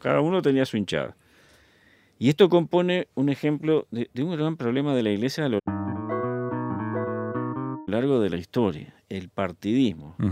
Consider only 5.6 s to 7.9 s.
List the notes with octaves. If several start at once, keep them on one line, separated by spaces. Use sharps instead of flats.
G2 D#4
B2
A2
F#4 B4 E5
B2
B2 D#4
G2
A2
F#4 B4 E5
A2
B2 D#4
C3